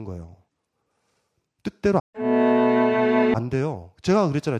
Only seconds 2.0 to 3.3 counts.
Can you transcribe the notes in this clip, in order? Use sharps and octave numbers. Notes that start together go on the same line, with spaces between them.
B2 A3
B2